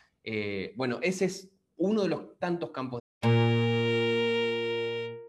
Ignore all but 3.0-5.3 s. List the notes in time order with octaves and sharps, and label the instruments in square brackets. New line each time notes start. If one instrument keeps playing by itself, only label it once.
[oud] A#2 [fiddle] A#4